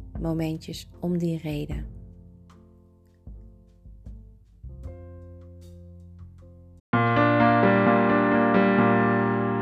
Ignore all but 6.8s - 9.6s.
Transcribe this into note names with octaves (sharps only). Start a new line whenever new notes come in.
A#2
D4
A#3
G3
A#2
D4
A#3
G3
A#2